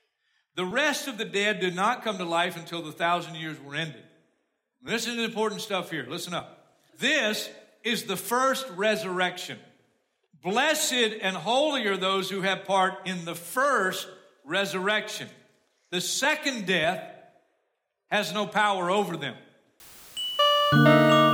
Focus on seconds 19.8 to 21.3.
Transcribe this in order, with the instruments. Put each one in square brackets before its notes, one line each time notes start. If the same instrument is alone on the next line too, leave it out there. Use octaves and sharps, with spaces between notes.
[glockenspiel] F#7
[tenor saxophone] D5
[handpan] D3 A#3 [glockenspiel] D6 F#6
[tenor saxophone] D#4 [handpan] E5
[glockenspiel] D6 F7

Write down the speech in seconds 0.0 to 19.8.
The rest of the dead did not come to life until the thousand years were ended. This is important stuff here. Listen up. This is the first resurrection. Blessed and holy are those who have part in the first resurrection. The second death has no power over them.